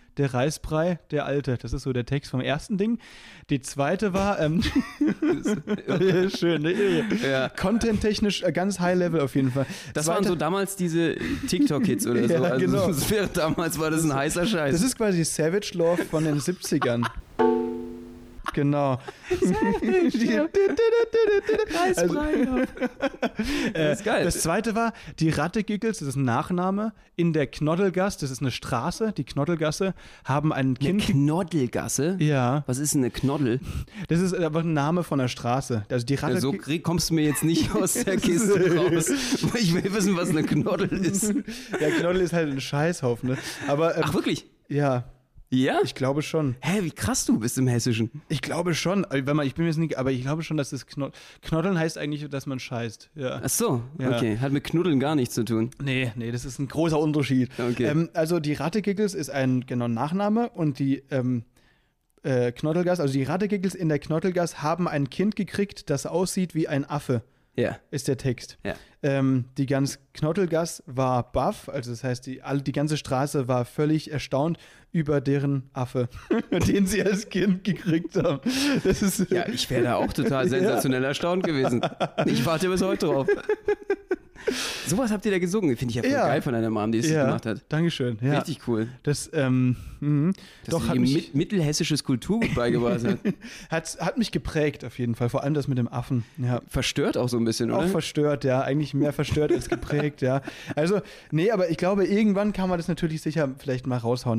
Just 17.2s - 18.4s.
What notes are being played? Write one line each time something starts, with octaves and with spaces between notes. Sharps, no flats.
B3 F4 A4 A#4 A5